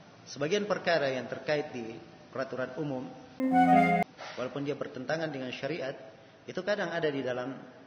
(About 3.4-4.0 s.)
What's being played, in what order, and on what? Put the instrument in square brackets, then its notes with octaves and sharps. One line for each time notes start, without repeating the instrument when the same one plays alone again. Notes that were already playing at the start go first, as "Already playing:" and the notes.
Already playing: [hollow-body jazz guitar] C4
[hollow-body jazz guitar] F2 [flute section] F#5
[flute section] D#5
[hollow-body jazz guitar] G#3 [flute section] F5